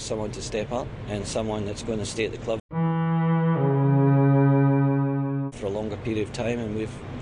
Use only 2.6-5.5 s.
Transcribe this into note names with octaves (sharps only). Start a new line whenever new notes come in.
E3
C#3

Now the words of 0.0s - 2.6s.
is someone to step up and someone that's going to stay at the club